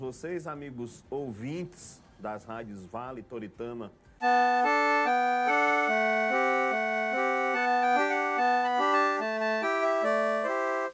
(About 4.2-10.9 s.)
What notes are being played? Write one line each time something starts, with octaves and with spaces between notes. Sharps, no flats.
B3 A5
D4 A4 A5
B3 G5
D4 A4 F#5
A3
C4 G4
A3
C4 G4
B3 A5
G5
D4 G4
F#5
B3 A5
B5
D4 G4
A5
A3 A5
A5
E4 G4 G5
E5
A3 D5
E4 G4 C5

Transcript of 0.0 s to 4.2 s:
vocês, amigos ouvintes das rádios Vale, Toritama